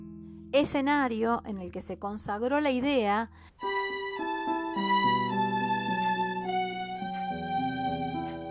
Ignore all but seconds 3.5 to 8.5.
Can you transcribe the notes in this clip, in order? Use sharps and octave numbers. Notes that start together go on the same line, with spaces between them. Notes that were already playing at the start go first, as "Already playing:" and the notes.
G4 B5
G4
E4 A5
E4
G3 B5
B2
G3 A5
B3
F#3
F#4
F#4 F#5
F#4
F#3 G5
E2
C3
E2
E4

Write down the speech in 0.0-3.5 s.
escenario en el que se consagró la idea